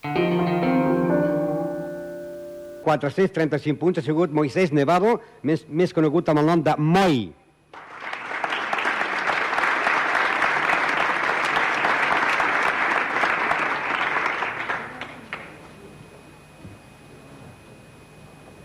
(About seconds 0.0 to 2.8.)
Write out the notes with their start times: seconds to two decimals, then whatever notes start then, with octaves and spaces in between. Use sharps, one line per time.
0.04 D3
0.15 D#3 F3
0.31 D#3
0.39 F4
0.47 D#3
0.62 D#3 C4
0.86 F3
1.10 D4